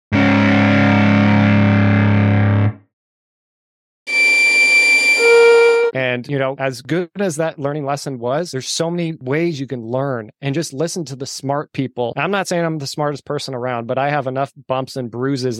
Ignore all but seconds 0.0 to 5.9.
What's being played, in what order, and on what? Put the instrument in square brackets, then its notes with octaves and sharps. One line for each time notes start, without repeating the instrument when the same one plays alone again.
[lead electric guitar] G#2 C#4
[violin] D7
[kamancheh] A#4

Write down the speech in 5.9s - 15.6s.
And, you know, as good as that learning lesson was, there's so many ways you can learn and just listen to the smart people. I'm not saying I'm the smartest person around, but I have enough bumps and bruises